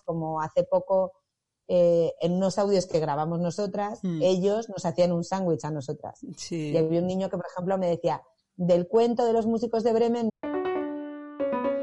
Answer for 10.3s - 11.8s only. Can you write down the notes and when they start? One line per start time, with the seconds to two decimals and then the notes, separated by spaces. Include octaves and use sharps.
10.43 D4
10.54 F#4
10.65 F#4
10.75 D4
11.40 C#4
11.52 B3
11.64 C#4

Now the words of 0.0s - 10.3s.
como hace poco eh, en unos audios que grabamos nosotras, Mm. ellos nos hacían un sándwich a nosotras. Sí. Y había un niño que, por ejemplo, me decía, del cuento de los músicos de Bremen